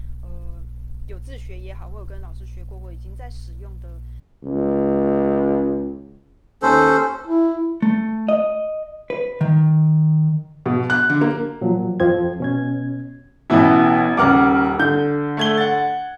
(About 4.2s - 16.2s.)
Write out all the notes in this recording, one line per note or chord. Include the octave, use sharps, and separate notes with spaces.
C#2
D#2 C#4 A4 C5
E4
A3
D#5
B4
D#3
B2
F#6
D3
A#3
A#2 F3 F#3
F2 F3 C4 G#6
B2 C#4 G#6
A1 B2 E3 B3 E4
D#1 C#3 A#4 F#5 D6 F6
D3 G6
A3 G#6 G7
F#5 A6